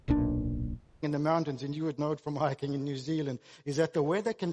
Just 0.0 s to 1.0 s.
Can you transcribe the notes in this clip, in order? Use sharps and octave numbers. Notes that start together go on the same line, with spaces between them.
D1 B1 A#2 D4